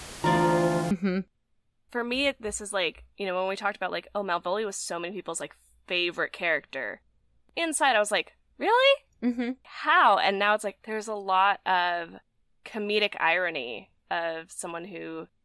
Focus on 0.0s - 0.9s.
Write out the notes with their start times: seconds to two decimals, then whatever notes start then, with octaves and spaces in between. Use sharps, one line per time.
0.24 D2 E3 F3 F4 D5 A#5